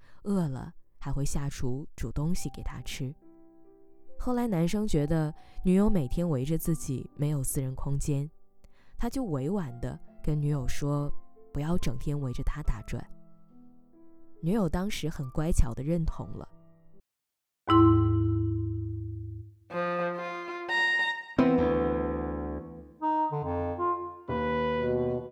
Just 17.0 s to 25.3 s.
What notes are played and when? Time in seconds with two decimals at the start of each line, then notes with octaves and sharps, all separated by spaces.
17.68 D#2 G#2 E4 C6
19.72 F3
20.16 F4
20.70 A#5
21.38 E3 B3 C4
21.58 D2
23.02 D#4
23.32 D3
23.44 F2
23.78 F4
24.28 D#2 B4
24.76 B2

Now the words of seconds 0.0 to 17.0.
饿了还会下厨煮东西给他吃。后来男生觉得女友每天围着自己，没有私人空间。他就委婉地跟女友说：“不要整天围着他打转。”女友当时很乖巧地认同了。